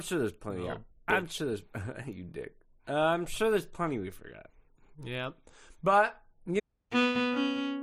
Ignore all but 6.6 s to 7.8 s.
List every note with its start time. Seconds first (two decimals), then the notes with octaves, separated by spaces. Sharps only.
6.92 B3
7.33 C#4